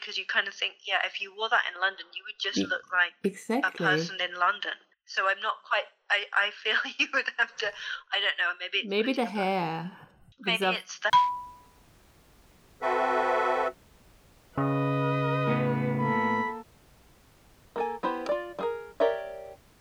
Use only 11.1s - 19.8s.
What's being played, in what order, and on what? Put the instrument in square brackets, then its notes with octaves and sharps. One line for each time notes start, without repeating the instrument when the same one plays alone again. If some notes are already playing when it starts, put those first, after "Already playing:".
[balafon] B5
[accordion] C4 F#4 A4 B4 E5
[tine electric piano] C#3 [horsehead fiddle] B4 [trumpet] D#5
[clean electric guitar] A2 B3
[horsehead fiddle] A#3 A4 [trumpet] B5
[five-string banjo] A#3 A4 G#5
B3 E4 G4 C5
F4 D5
G3 G#4 A#4
G4 A#4 C#5 D5 E5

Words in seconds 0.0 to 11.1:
because you kind of think, yeah, if you wore that in London, you would just look like a exactly. person in London. So I'm not quite. I, I feel you would have to. I don't know. Maybe Maybe the hair. Maybe it's the